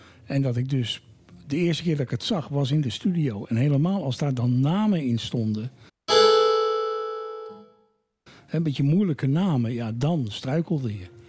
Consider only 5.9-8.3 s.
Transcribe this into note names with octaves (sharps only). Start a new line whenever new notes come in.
E4 G#4 A4 B4